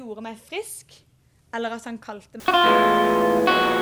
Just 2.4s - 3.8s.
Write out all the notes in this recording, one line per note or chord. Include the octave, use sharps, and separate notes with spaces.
F#4
F4
A2 E3 G#3 B3
A#2 F3 G#3 B3 F#4